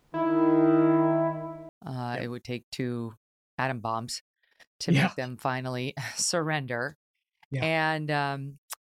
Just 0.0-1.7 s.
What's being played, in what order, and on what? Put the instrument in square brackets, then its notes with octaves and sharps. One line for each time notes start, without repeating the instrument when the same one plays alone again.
[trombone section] D#3 [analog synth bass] E4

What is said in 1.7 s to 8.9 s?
uh, yep. it would take two atom bombs to Yeah. make them finally surrender. Yeah. And um,